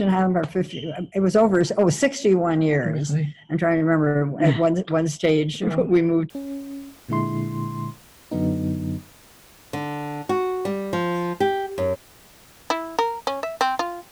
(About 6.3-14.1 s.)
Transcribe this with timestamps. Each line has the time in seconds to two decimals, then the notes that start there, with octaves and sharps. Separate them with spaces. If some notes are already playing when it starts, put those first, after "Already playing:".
6.35 C#4
7.09 A#2 D3 G#3 E4 C6
8.31 F#2 D3 F#3 B3 D#4
9.73 D3
10.29 F#4
10.65 G3
10.93 F3
11.40 G4
11.78 F#2
12.70 E4
12.99 A#4
13.27 C#4
13.43 E5
13.61 C4
13.79 F4